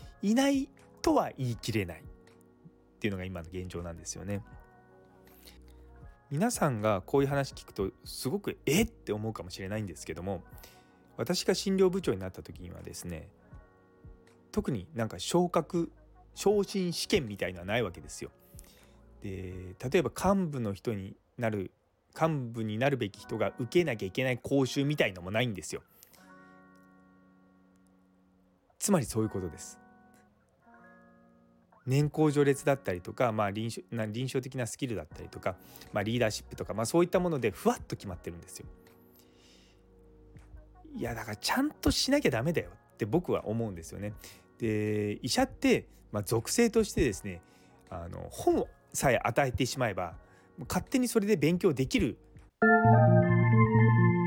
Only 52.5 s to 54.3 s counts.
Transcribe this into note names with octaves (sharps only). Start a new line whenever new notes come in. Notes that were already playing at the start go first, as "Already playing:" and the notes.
A3 F5 A5
A#2
D#5 G5
F3
A5 C6
A#2
A3 C6
A#5
A#2 A5 C6
F3